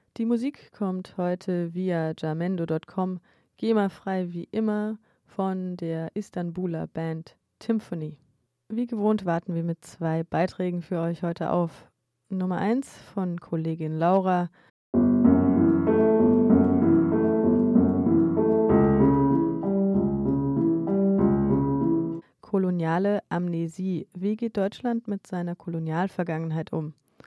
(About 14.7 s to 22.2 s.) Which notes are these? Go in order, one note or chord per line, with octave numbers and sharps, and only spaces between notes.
G1
F#2
E3
A3
G1
F#2
E3
A3
G1
F#2
E3
A3
C#2
C#3
E3
G3
C#2
C#3
E3
G3
C#2
C#3
E3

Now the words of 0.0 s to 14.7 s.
Die Musik kommt heute via jamendo.com, GEMA-frei wie immer, von der Istanbuler Band Symphony. Wie gewohnt warten wir mit zwei Beiträgen für euch heute auf. Nummer eins von Kollegin Laura,